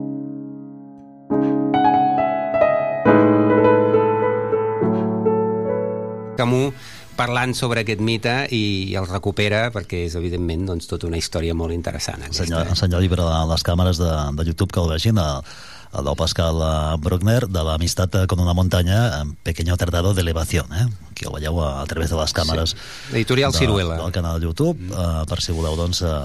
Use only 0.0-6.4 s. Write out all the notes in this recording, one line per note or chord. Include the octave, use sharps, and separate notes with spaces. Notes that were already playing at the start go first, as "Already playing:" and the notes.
Already playing: C#3 G#3 D#4
C#3 G#3 D#4
F#5
G#5
F#5
E5
E5
D#5
A2 G#3 D#4 B4
B4
A4
B4
A4
B4
A4
A2 F#3 A3
A4
C#5
B4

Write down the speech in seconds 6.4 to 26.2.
Camus parlant sobre aquest mite i el recupera perquè és evidentment doncs, tota una història molt interessant. Aquesta. Senyor, senyor llibre de les càmeres de, de YouTube que el vegin, el del Pascal Bruckner, de l'amistat con una muntanya, en pequeño tratado de elevación, eh? que el veieu a, a través de les càmeres Sí. L'editorial de- Ciruela. del canal de YouTube, eh, per si voleu doncs, eh,